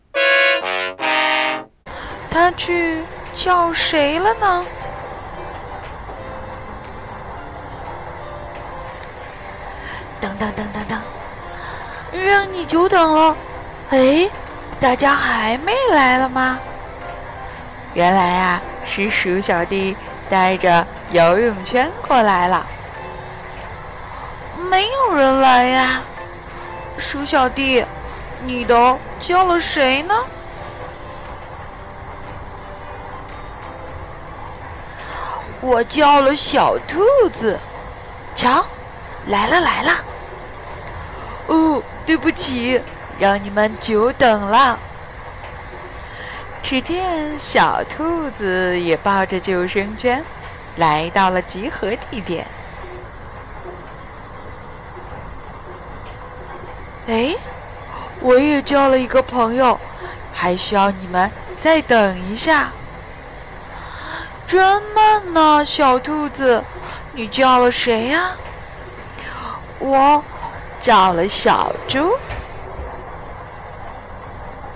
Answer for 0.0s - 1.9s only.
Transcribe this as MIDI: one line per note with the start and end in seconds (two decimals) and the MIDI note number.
0.15 0.55 64
0.15 0.55 65
0.15 0.55 71
0.15 0.55 73
0.62 0.87 42
1.01 1.57 45
1.01 1.57 48
1.01 1.57 63